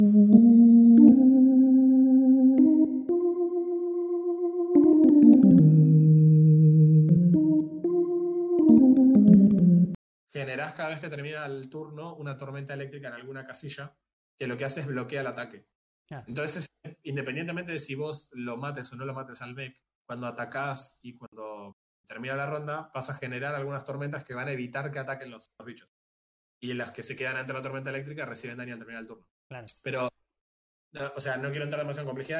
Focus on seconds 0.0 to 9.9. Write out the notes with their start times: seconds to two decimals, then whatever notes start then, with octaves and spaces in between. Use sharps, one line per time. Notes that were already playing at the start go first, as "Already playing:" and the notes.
Already playing: G#3
0.33 A#3
0.98 D4
1.08 C4
2.58 D#4
3.09 F4
4.75 D4
4.84 D#4
5.04 C4
5.09 D4
5.23 A#3
5.33 C4
5.43 G3
5.51 F3
5.58 D#3
7.09 F3
7.34 D#4
7.84 F4
8.59 D#4
8.69 A#3
8.77 C4
8.97 C4
9.15 G#3
9.28 F3
9.34 G3
9.51 G3
9.58 F3